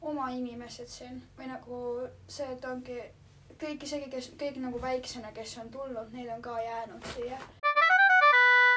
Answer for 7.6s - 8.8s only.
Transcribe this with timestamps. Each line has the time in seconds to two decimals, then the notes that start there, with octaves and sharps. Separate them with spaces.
7.64 D5
7.76 D5
7.81 E5
7.90 F#5
7.98 G5
8.09 F#5
8.21 D5
8.33 B4